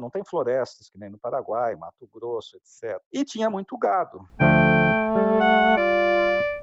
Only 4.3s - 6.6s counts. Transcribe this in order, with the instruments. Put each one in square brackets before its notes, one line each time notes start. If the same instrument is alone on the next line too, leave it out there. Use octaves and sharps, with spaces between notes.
[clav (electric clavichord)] D2 D3 F3 [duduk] A3 [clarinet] G5
[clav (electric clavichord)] G3 [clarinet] A4
[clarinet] F#5
[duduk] F4 [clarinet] D5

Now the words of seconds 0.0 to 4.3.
não tem florestas, que nem no Paraguai, Mato Grosso, etc. E tinha muito gado.